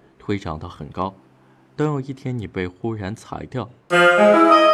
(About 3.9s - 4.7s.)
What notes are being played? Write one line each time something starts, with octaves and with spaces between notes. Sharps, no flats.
F3
G#3
E4
D#5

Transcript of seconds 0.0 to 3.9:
推涨到很高，等有一天你被忽然裁掉，